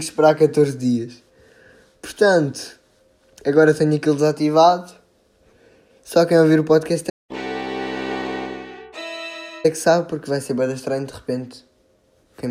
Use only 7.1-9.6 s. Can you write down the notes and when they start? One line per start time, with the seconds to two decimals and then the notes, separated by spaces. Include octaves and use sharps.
7.30 C2 F#4 G4 A4
8.94 E4 D#5 E6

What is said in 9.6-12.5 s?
é que sabe porque vai ser bem estranho de repente. Quem